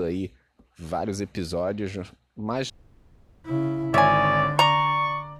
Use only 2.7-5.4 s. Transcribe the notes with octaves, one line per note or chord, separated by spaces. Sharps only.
C#3 E4
G#1 D3 C#5 D5 E5 G#5
D5 A#5 C#6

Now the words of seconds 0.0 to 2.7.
aí vários episódios, mas